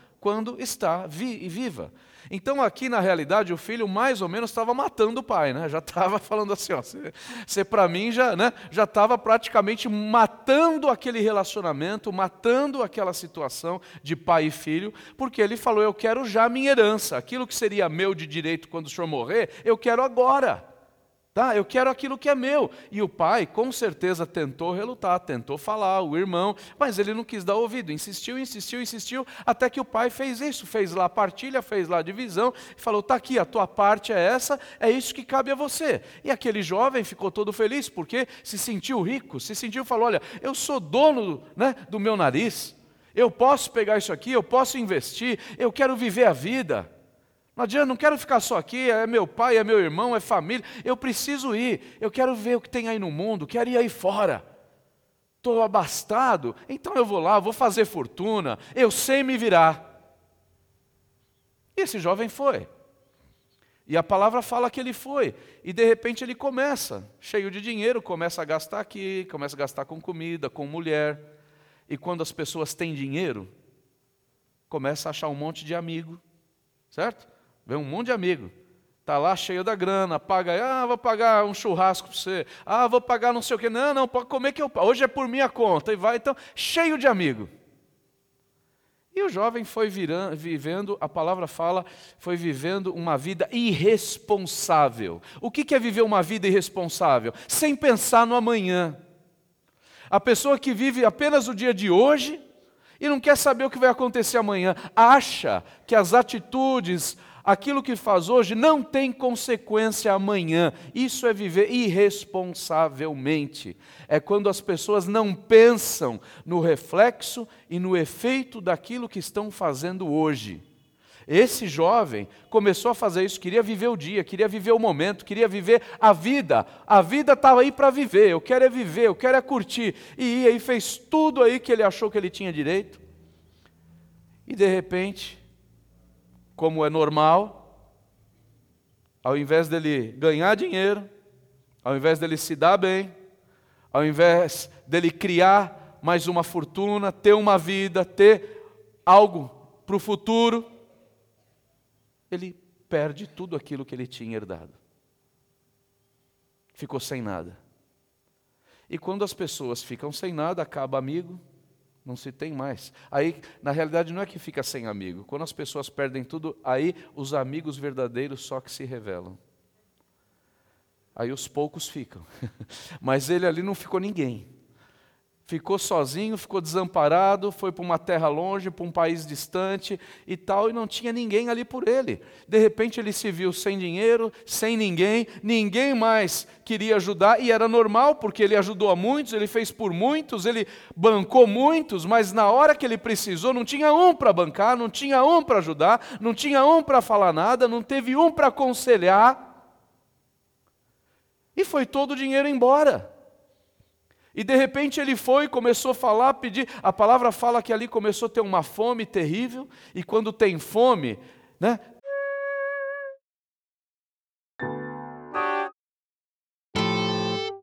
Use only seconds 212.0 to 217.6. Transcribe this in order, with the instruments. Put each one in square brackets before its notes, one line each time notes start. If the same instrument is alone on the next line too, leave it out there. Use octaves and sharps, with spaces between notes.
[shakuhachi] C#5
[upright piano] D2 B3 A6
[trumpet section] D4 G4 [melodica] F#4 C#5 [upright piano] D#6
[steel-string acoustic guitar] A2 F3 [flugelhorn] G4 [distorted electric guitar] A4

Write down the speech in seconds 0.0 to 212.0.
quando está vi viva. Então, aqui na realidade, o filho mais ou menos estava matando o pai, né? já estava falando assim: ó, você para mim já né, já estava praticamente matando aquele relacionamento, matando aquela situação de pai e filho, porque ele falou: Eu quero já minha herança, aquilo que seria meu de direito quando o senhor morrer, eu quero agora. Tá? Eu quero aquilo que é meu. E o pai, com certeza, tentou relutar, tentou falar, o irmão, mas ele não quis dar ouvido, insistiu, insistiu, insistiu, até que o pai fez isso, fez lá a partilha, fez lá a divisão, e falou: tá aqui, a tua parte é essa, é isso que cabe a você. E aquele jovem ficou todo feliz, porque se sentiu rico, se sentiu, falou: olha, eu sou dono né, do meu nariz, eu posso pegar isso aqui, eu posso investir, eu quero viver a vida. Não adianta, não quero ficar só aqui, é meu pai, é meu irmão, é família. Eu preciso ir, eu quero ver o que tem aí no mundo, quero ir aí fora. Estou abastado, então eu vou lá, vou fazer fortuna, eu sei me virar. E esse jovem foi. E a palavra fala que ele foi. E de repente ele começa, cheio de dinheiro, começa a gastar aqui, começa a gastar com comida, com mulher. E quando as pessoas têm dinheiro, começa a achar um monte de amigo, certo? Vem um monte de amigo. Está lá cheio da grana, paga, ah, vou pagar um churrasco para você, ah, vou pagar não sei o quê. Não, não, pode comer que eu. Hoje é por minha conta. E vai, então, cheio de amigo. E o jovem foi virando, vivendo, a palavra fala, foi vivendo uma vida irresponsável. O que é viver uma vida irresponsável? Sem pensar no amanhã. A pessoa que vive apenas o dia de hoje e não quer saber o que vai acontecer amanhã, acha que as atitudes, aquilo que faz hoje não tem consequência amanhã. Isso é viver irresponsavelmente. É quando as pessoas não pensam no reflexo e no efeito daquilo que estão fazendo hoje. Esse jovem começou a fazer isso, queria viver o dia, queria viver o momento, queria viver a vida. A vida estava aí para viver, eu quero é viver, eu quero é curtir. E aí fez tudo aí que ele achou que ele tinha direito. E de repente, como é normal, ao invés dele ganhar dinheiro, ao invés dele se dar bem, ao invés dele criar mais uma fortuna, ter uma vida, ter algo para o futuro, ele perde tudo aquilo que ele tinha herdado. Ficou sem nada. E quando as pessoas ficam sem nada, acaba amigo, não se tem mais. Aí, na realidade, não é que fica sem amigo. Quando as pessoas perdem tudo, aí os amigos verdadeiros só que se revelam. Aí os poucos ficam. Mas ele ali não ficou ninguém ficou sozinho, ficou desamparado, foi para uma terra longe, para um país distante e tal, e não tinha ninguém ali por ele. De repente ele se viu sem dinheiro, sem ninguém, ninguém mais queria ajudar, e era normal, porque ele ajudou a muitos, ele fez por muitos, ele bancou muitos, mas na hora que ele precisou, não tinha um para bancar, não tinha um para ajudar, não tinha um para falar nada, não teve um para aconselhar. E foi todo o dinheiro embora. E de repente ele foi, começou a falar, pedir. A palavra fala que ali começou a ter uma fome terrível, e quando tem fome, né,